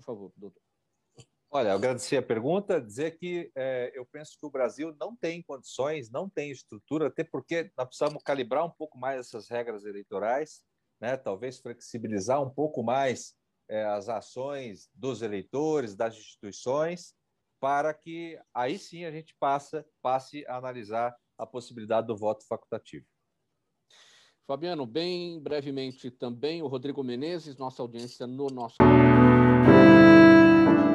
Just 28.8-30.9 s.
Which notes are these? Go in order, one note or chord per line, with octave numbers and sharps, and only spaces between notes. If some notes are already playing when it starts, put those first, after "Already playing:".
Already playing: E2 B2 F#3 A3 D4
B3
G2 D3 G3 C4 E4
E3 A3 D4